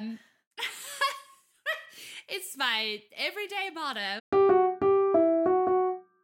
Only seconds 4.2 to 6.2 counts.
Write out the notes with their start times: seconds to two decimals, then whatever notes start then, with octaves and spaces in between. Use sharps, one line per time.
4.32 G4
4.49 F#4
4.82 G4
5.14 E4
5.46 F#4
5.67 F#4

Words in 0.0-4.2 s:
Um, it's my everyday motto.